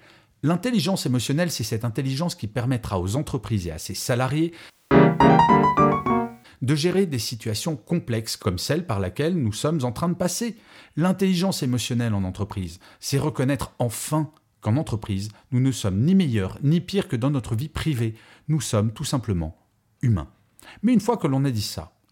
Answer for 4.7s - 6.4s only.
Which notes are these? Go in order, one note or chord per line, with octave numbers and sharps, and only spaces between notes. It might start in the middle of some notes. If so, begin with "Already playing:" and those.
C#3 E3 G3 A#3
C#3 E3 G3 A#3 A#5
G5
A#5
D3 G3 A#3 B5
B5
D3 G3 A#3 D6
C#6
B2 A#3 C#6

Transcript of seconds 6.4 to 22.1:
de gérer des situations complexes comme celle par laquelle nous sommes en train de passer. L'intelligence émotionnelle en entreprise, c'est reconnaître enfin qu'en entreprise, nous ne sommes ni meilleurs ni pires que dans notre vie privée. Nous sommes tout simplement humains. Mais une fois que l'on a dit ça,